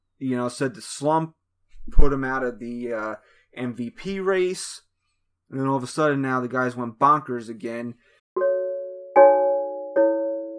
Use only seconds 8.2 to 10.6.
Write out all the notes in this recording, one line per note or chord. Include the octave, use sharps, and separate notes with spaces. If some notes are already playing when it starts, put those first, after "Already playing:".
F#4 A4 C#5
D#4 F#4 A4 C#5 G#5
E4 A4 C#5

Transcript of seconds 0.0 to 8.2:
you know, said the slump put him out of the uh, MVP race. And then all of a sudden, now the guys went bonkers again.